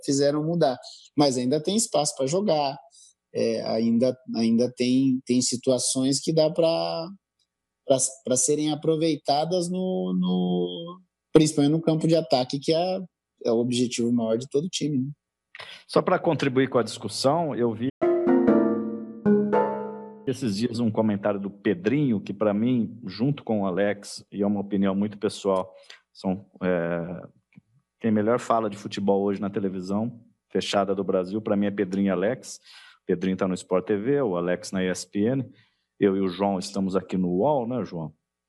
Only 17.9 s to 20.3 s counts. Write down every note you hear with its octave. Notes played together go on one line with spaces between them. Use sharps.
F4 D#5 E5
A#3 C4 F4 F5 F#5 A#5
A3 A#3 D4 E4 A#4 D5
G#3
A4 B4 C#5 D#5 F5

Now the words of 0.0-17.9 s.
fizeram mudar, mas ainda tem espaço para jogar, é, ainda ainda tem tem situações que dá para serem aproveitadas no, no, principalmente no campo de ataque que é, é o objetivo maior de todo time. Né? Só para contribuir com a discussão, eu vi